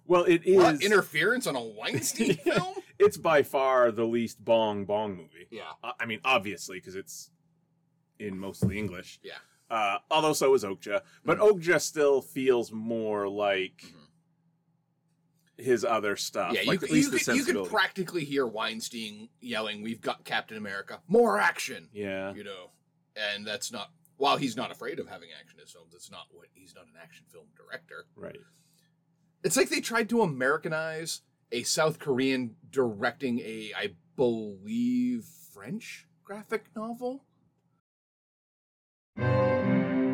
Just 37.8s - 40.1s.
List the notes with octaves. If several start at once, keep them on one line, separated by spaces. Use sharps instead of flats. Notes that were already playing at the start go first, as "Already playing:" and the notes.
G2 B2 C5
C3 F3 G3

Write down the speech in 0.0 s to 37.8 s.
Well, it is. What interference on a Weinstein film? it's by far the least Bong Bong movie. Yeah. Uh, I mean, obviously, because it's in mostly English. Yeah. Uh, although so is Okja, but Okja still feels more like his other stuff. Yeah, you, like could, at least you, the could, you could practically hear Weinstein yelling, "We've got Captain America, more action!" yeah, You know, and that's not. While he's not afraid of having action in his films, it's not what he's not an action film director. right. It's like they tried to Americanize a South Korean directing a, I believe, French graphic novel.